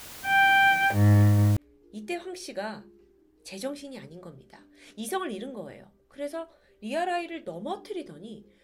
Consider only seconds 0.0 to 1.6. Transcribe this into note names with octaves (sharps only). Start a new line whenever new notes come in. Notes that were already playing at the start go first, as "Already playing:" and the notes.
G5
G#2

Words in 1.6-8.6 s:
이때 황 씨가 제정신이 아닌 겁니다. 이성을 잃은 거예요. 그래서 리아라이를 넘어뜨리더니